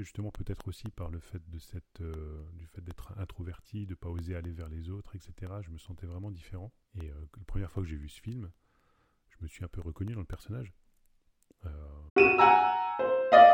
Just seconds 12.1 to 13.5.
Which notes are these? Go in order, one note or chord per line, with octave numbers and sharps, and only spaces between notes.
F#4 D#7 E7
F#5 G#5 A#5 E6
C5
D5 D#5 F5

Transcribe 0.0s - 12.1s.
Justement, peut-être aussi par le fait de cette, euh, du fait d'être introverti, de pas oser aller vers les autres, etc. Je me sentais vraiment différent. Et euh, la première fois que j'ai vu ce film, je me suis un peu reconnu dans le personnage, Euh,